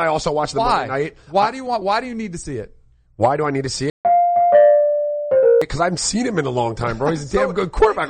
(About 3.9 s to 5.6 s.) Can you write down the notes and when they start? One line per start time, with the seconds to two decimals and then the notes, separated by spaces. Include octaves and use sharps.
4.05 F5
4.36 F5
4.52 D5
5.31 C5
5.43 A#4